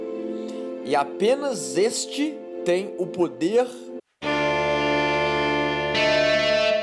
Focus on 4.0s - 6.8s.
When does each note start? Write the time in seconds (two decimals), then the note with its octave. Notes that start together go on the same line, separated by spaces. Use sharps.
4.23 D2 D4 F4 D5
5.95 A3 D#5